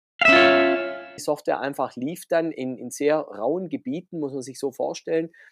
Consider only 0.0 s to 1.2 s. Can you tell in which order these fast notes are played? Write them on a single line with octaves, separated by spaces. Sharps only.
F5 E5 C#4 F4 C#5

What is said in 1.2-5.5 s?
Software einfach lief dann in, in sehr rauen Gebieten, muss man sich so vorstellen,